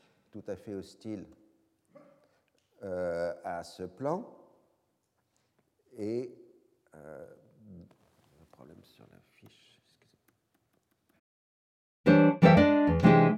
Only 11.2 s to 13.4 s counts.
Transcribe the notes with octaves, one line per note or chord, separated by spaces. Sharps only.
E3 G3 D4 C5 C#5
E3 G3 A4 A#4 C5 E5
G#3 D4 D5 D#5
E2
C3 E3 G#3 D4 D#4 G4